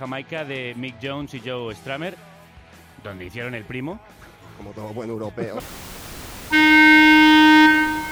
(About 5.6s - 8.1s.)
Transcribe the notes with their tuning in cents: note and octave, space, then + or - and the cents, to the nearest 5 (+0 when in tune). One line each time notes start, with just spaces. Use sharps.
D#4 -15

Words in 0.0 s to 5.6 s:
Jamaica de Mick Jones y Joe Stramer, donde hicieron el primo, Como todo buen europeo,